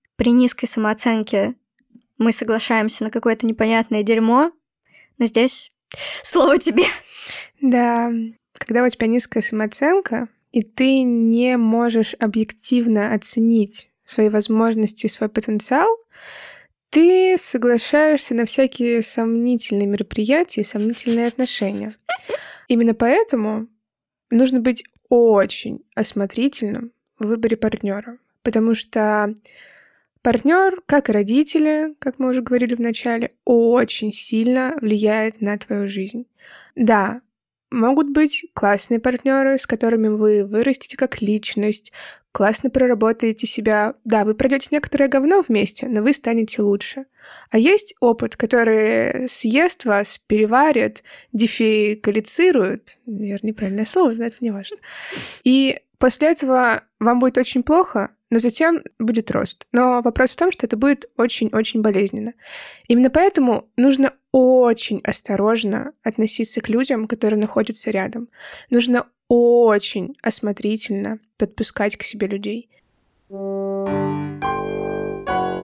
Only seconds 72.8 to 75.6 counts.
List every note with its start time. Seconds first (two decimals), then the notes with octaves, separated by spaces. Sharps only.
73.32 G3
73.86 G2 D3
74.42 G1 G5 C6
75.27 F#1 C#5 F#5 B5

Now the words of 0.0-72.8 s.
При низкой самооценке мы соглашаемся на какое-то непонятное дерьмо, но здесь слово тебе. Да, когда у тебя низкая самооценка, и ты не можешь объективно оценить свои возможности свой потенциал, ты соглашаешься на всякие сомнительные мероприятия и сомнительные отношения. Именно поэтому нужно быть очень осмотрительным в выборе партнера, потому что партнер, как и родители, как мы уже говорили в начале, очень сильно влияет на твою жизнь. Да, Могут быть классные партнеры, с которыми вы вырастете как личность, классно проработаете себя. Да, вы пройдете некоторое говно вместе, но вы станете лучше. А есть опыт, который съест вас, переварит, дефекалицирует. Наверное, неправильное слово, но это не важно. И после этого вам будет очень плохо, но затем будет рост. Но вопрос в том, что это будет очень-очень болезненно. Именно поэтому нужно очень осторожно относиться к людям, которые находятся рядом. Нужно очень осмотрительно подпускать к себе людей.